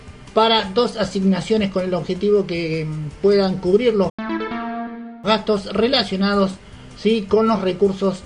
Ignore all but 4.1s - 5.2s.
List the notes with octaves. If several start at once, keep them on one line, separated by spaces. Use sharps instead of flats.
A3
E4
A4
A#3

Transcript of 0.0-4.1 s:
para dos asignaciones con el objetivo que puedan cubrir los